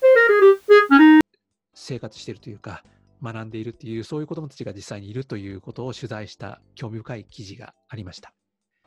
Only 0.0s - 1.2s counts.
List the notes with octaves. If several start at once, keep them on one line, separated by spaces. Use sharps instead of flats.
C5
A#4
G#4
G4
G#4
C#4
D#4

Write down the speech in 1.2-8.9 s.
生活しているというか、学んでいるという、そういう子どもたちが実際にいるということを取材した興味深い記事がありました。